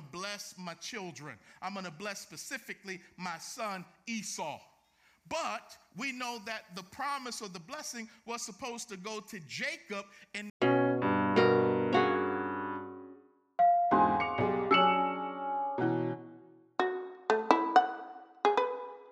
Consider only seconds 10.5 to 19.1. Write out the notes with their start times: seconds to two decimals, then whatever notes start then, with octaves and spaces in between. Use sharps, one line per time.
10.62 B2 C#4
11.02 G2
11.36 B2 A#4
11.93 C#4 F#4 G#4
13.59 F5
13.91 E2 G#2 D3 G#3 C4 F#4
14.20 C#6 D6 C#7 F7
14.38 B1 G3 G#4
14.71 F#3 C#4 D4 G#4 E6 C#7 E7 F#7
15.78 B2 E3 F#5 A#5
16.79 F#4
17.30 A3
17.51 E4
17.76 F#5
18.45 G#4
18.57 B4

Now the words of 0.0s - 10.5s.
bless my children. I'm going to bless specifically my son Esau. But we know that the promise or the blessing was supposed to go to Jacob and